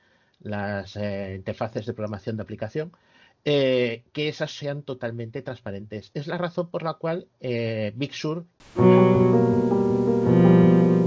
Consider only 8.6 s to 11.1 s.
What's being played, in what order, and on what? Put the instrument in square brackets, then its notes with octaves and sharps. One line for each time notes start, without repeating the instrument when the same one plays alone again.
[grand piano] B2 [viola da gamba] F#3
[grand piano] G3
B2
A#3
B2
G3
B2
A#3
[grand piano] B2 [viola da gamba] F3
[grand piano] G3
B2
A#3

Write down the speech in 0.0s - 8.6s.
las eh, interfaces de programación de aplicación, que esas sean totalmente transparentes. Es la razón por la cual Big Sur